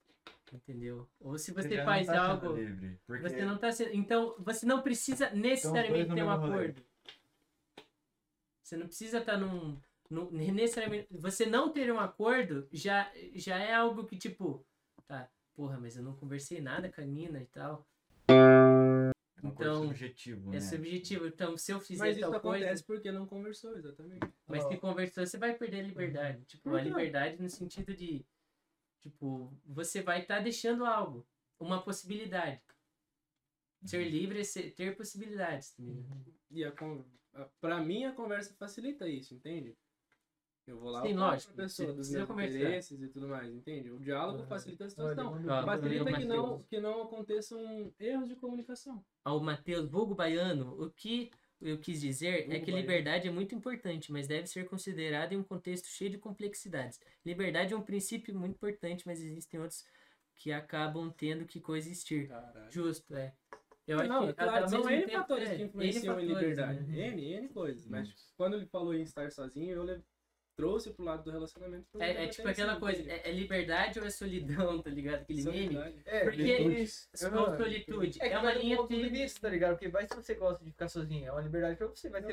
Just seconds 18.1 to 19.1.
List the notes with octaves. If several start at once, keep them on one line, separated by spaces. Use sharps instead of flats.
C3 D6